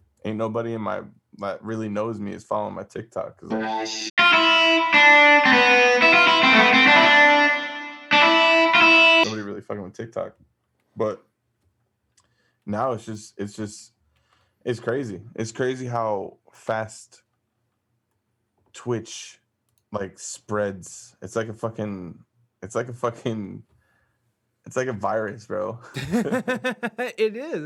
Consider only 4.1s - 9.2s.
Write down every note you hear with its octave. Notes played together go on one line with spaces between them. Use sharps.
F4
E4
D4
C4
B3
E4
F4
E4
C4
A3
B3
C4
D4
E4
D4
D4
E4
F4
E4